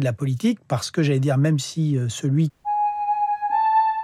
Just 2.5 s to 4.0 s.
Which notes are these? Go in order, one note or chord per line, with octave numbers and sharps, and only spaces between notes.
G#5
A5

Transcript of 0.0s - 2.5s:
de la politique parce que j'allais dire même si euh, celui